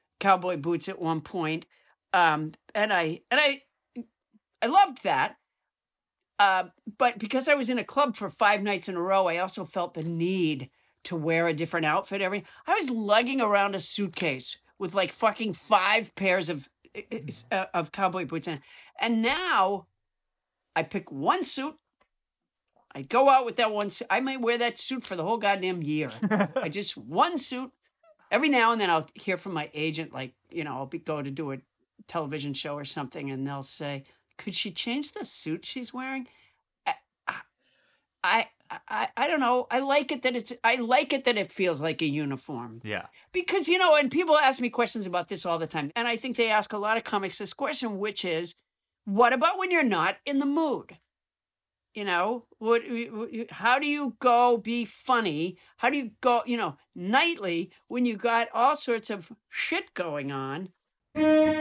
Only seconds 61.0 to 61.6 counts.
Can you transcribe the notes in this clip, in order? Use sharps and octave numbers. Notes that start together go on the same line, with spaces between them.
D#4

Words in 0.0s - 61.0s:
cowboy boots at one point. Um, and I, and I, I loved that. Uh, but because I was in a club for five nights in a row, I also felt the need to wear a different outfit every. I was lugging around a suitcase with like fucking five pairs of uh, of cowboy boots in, and now I pick one suit. I go out with that one suit. I might wear that suit for the whole goddamn year. I just one suit. Every now and then I'll hear from my agent, like you know, I'll be go to do a television show or something, and they'll say, "Could she change the suit she's wearing?" I, I, I I don't know. I like it that it's. I like it that it feels like a uniform yeah. because you know, and people ask me questions about this all the time, and I think they ask a lot of comics this question, which is, what about when you're not in the mood? You know, what? How do you go be funny? How do you go? You know, nightly when you got all sorts of shit going on.